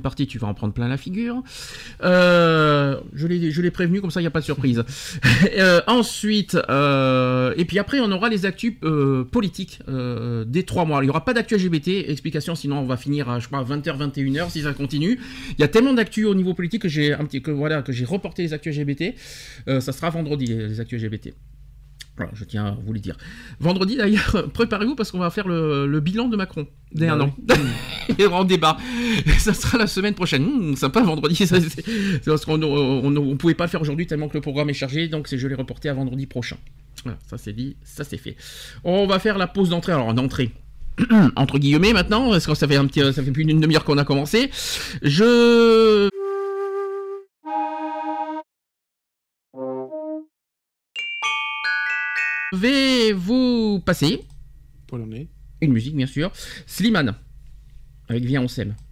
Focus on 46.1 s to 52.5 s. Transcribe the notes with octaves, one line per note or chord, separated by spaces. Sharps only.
G4
D#4 G#5
C3
D#4
D7 F7
A5 D6 C#7 D#7 G7
F#6 G#6
B6 E7
G6 A#6 C#7 D#7 E7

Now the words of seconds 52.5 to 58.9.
vais vous passer Polonais. une musique bien sûr. Slimane avec Viens on s'aime.